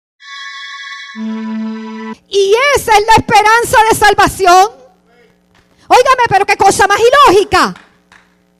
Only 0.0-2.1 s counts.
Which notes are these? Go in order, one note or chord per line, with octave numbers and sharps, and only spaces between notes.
C#6 G#6 A6 B6
A3 B5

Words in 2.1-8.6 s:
Y esa es la esperanza de salvación. Óigame, pero qué cosa más ilógica.